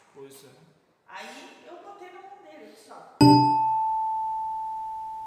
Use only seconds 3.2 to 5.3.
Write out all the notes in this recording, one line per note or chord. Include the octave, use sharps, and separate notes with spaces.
C3 D4 A5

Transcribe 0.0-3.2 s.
Pois é. Aí eu botei na mão dele, eu disse, ó,